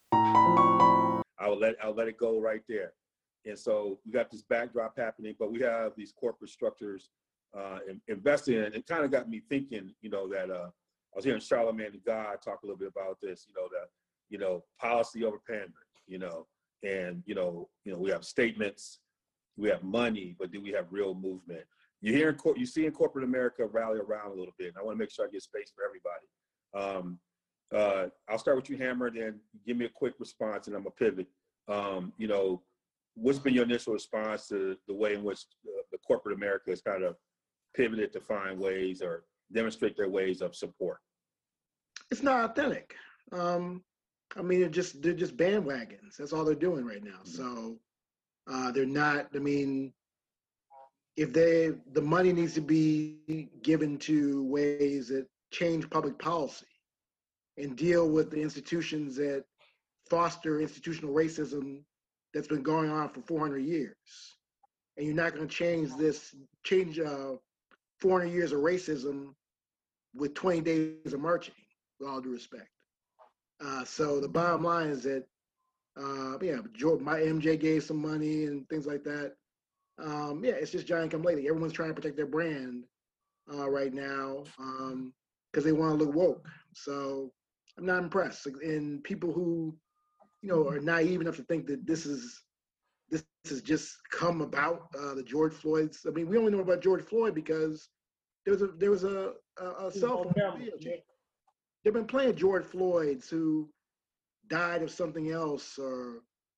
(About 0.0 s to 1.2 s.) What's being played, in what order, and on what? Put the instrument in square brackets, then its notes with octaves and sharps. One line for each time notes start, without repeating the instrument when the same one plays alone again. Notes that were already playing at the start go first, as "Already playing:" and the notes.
[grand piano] A2 A#5
B5
F3
C#6
F3 B5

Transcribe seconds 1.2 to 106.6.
I will let I'll let it go right there. And so we got this backdrop happening, but we have these corporate structures uh, in- investing in. It kind of got me thinking, you know, that uh, I was hearing Charlamagne tha God talk a little bit about this, you know, that you know policy over pandering, you know, and you know, you know, we have statements, we have money, but do we have real movement? You hear in cor- you see in corporate America rally around a little bit. And I want to make sure I get space for everybody. Um, uh, I'll start with you, Hammer, then give me a quick response, and I'm gonna pivot. Um, you know, what's been your initial response to the way in which the, the corporate America has kind of pivoted to find ways or demonstrate their ways of support? It's not authentic. Um, I mean, they're just they're just bandwagons. That's all they're doing right now. So uh, they're not. I mean, if they the money needs to be given to ways that change public policy and deal with the institutions that foster institutional racism that's been going on for 400 years. And you're not going to change this change uh, 400 years of racism with 20 days of marching. With all due respect. Uh, so the bottom line is that, uh, yeah, Jordan, my MJ gave some money and things like that. Um, yeah, it's just giant come lately. Everyone's trying to protect their brand uh, right now because they want to look woke. So I'm not impressed. And people who, you know, are naive enough to think that this is this has just come about. Uh, the George Floyd's. I mean, we only know about George Floyd because there was a there was a a, a cell phone. They've been playing George Floyd's who died of something else, or